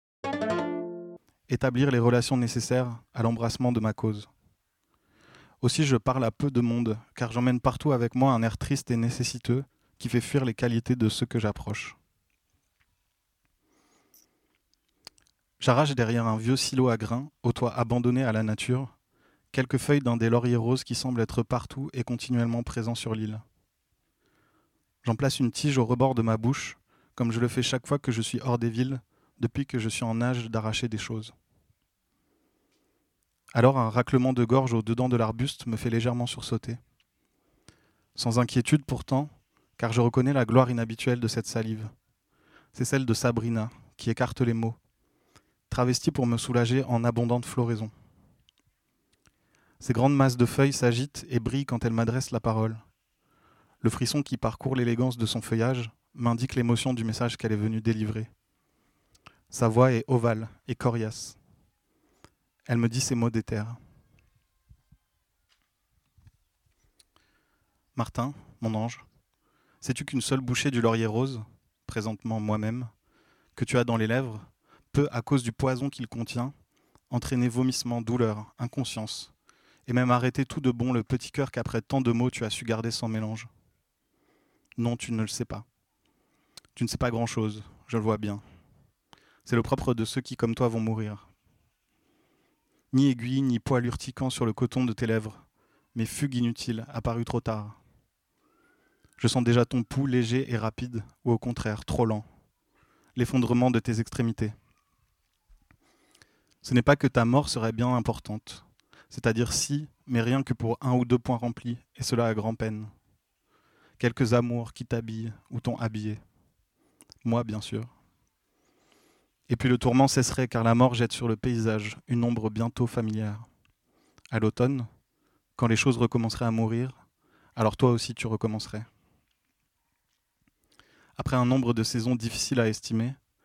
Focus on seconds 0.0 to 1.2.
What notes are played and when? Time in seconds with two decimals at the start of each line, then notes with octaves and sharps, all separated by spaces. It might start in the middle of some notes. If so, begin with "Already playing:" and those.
0.24 C#4
0.33 D4
0.41 A3
0.50 F3
0.59 D4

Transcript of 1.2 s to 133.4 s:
établir les relations nécessaires à l'embrassement de ma cause. Aussi je parle à peu de monde, car j'emmène partout avec moi un air triste et nécessiteux qui fait fuir les qualités de ceux que j'approche. J'arrache derrière un vieux silo à grains, au toit abandonné à la nature, quelques feuilles d'un des lauriers roses qui semblent être partout et continuellement présents sur l'île. J'en place une tige au rebord de ma bouche, comme je le fais chaque fois que je suis hors des villes, depuis que je suis en âge d'arracher des choses. Alors un raclement de gorge au dedans de l'arbuste me fait légèrement sursauter. Sans inquiétude pourtant, car je reconnais la gloire inhabituelle de cette salive. C'est celle de Sabrina, qui écarte les mots, travestie pour me soulager en abondante floraison. Ces grandes masses de feuilles s'agitent et brillent quand elle m'adresse la parole. Le frisson qui parcourt l'élégance de son feuillage m'indique l'émotion du message qu'elle est venue délivrer. Sa voix est ovale et coriace. Elle me dit ces mots d'éther. Martin, mon ange, sais-tu qu'une seule bouchée du laurier rose, présentement moi-même, que tu as dans les lèvres, peut, à cause du poison qu'il contient, entraîner vomissement, douleur, inconscience, et même arrêter tout de bon le petit cœur qu'après tant de mots tu as su garder sans mélange Non, tu ne le sais pas. Tu ne sais pas grand-chose, je le vois bien. C'est le propre de ceux qui, comme toi, vont mourir. Ni aiguille, ni poil urticant sur le coton de tes lèvres, mais fugue inutile, apparue trop tard. Je sens déjà ton pouls léger et rapide, ou au contraire, trop lent. L'effondrement de tes extrémités. Ce n'est pas que ta mort serait bien importante, c'est-à-dire si, mais rien que pour un ou deux points remplis, et cela à grand-peine. Quelques amours qui t'habillent ou t'ont habillé. Moi, bien sûr. Et puis le tourment cesserait car la mort jette sur le paysage une ombre bientôt familière. À l'automne, quand les choses recommenceraient à mourir, alors toi aussi tu recommencerais. Après un nombre de saisons difficiles à estimer,